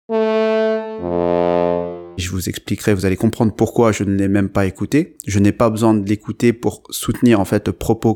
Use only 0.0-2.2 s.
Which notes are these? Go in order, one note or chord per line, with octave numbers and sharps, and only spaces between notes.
A3
F2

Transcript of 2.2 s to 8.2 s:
je vous expliquerai, vous allez comprendre pourquoi je ne l'ai même pas écouté. Je n'ai pas besoin de l'écouter pour soutenir en fait le propos